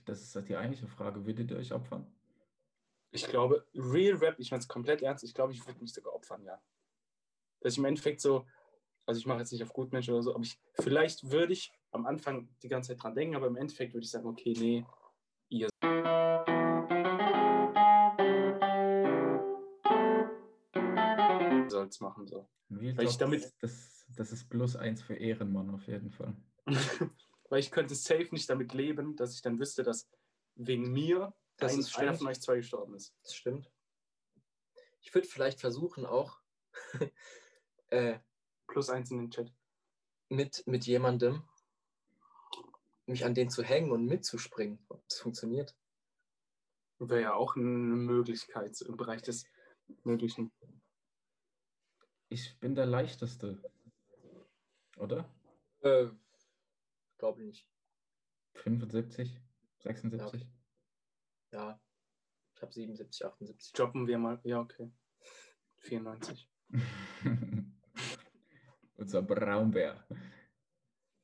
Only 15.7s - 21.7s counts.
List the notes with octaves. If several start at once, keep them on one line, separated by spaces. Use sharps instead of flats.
E3 E4
E3 E4
B2 E3 F#3 E4
F3 F4
F#3 F#4
G#3 G#4
G4
C3 F3 G#3 G#4
G#3 G#4
C#3 F#3 G3 G4
G3 G4
C#3 E3 G3
G#4
B2 G3 A3 A4
A#2 F#3
A3 A4
G#3 G#4
F#3 F#4
F3 F4
C3 C4